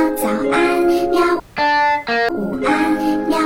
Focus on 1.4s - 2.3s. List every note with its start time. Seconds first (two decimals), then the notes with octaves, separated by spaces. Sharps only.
1.58 D4
2.08 A#3